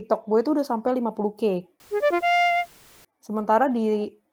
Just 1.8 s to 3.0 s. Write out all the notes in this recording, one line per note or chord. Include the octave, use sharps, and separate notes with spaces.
G#4
D5
F4
F5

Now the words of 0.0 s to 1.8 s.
TikTok gue itu udah sampai 50k.